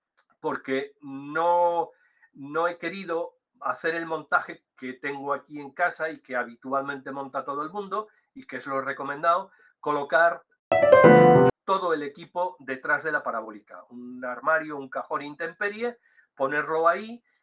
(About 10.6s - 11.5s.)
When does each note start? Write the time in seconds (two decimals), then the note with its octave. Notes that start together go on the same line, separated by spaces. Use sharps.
10.72 E5
10.82 D5
10.92 C5
11.04 D2 D3 F3 A3 B3 B4
11.35 C3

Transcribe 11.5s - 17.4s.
todo el equipo detrás de la parabólica, un armario, un cajón intemperie ponerlo ahí